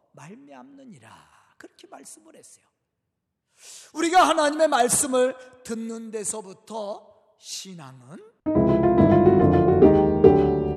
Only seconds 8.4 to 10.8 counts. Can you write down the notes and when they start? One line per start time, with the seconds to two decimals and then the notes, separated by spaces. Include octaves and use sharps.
8.46 D#4
8.55 C#2 C3 F3 G#3 E4
8.69 E4
8.83 F4
8.97 G#1 G2 D3 E4
9.11 F4
9.26 F#4
9.40 F#1 F2 D3 F4
9.53 F4
9.68 F#4
9.82 D#2 D#3 G#3 G4
10.24 D2 D3 F#3 G4